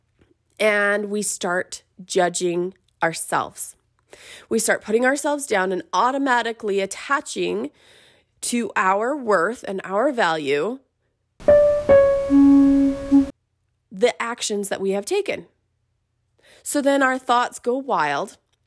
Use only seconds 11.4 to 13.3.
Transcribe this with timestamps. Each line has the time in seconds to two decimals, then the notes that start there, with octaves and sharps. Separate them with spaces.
11.48 D5
11.89 C#5
12.30 C#4
13.11 C#4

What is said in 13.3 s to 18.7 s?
the actions that we have taken. So then our thoughts go wild